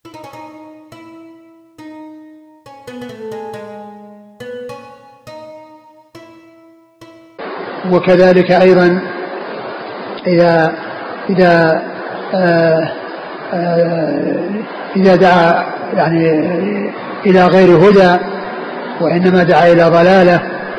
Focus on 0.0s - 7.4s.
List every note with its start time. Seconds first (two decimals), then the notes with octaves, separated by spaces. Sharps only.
0.05 E4
0.14 D#4
0.24 C#4
0.33 D#4
0.92 E4
1.78 D#4
2.66 C#4
2.87 B3
3.01 B3
3.09 A3
3.32 G#3
3.53 G#3
4.40 B3
4.69 C#4
5.27 D#4
6.15 E4
7.01 E4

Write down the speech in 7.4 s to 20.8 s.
وكذلك أيضا إذا إذا آآ آآ إذا دعا يعني إلى غير هدى وإنما دعا إلى ضلالة